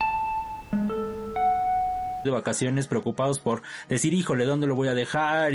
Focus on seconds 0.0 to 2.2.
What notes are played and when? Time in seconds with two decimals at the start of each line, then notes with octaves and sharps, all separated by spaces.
0.01 A5
0.73 G#3
0.90 A4
1.36 F#5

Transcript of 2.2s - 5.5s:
de vacaciones, preocupados por decir, híjole, ¿dónde lo voy a dejar?